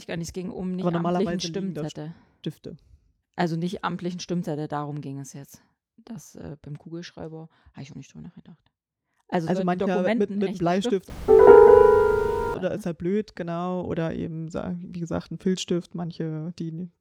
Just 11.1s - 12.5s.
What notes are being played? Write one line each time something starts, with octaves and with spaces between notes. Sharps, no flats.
G4 A4
B4
G#4 A#4
A4 B4